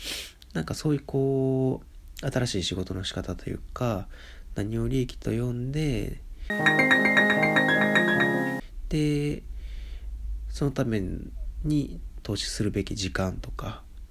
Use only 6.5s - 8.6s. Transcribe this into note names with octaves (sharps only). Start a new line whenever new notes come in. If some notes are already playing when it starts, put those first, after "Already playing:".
Already playing: G#3 A#6
D#3
A#6
C4 C7
A#6
G#3
C7
G#3 A#6
A#6
D#3
C7
C4 A#6
G#6
G#3
A#6
F3 A#6
G#6
C#3
A#6
C4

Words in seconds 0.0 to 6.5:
なんかそういうこう新しい仕事の仕方というか何を利益と呼んで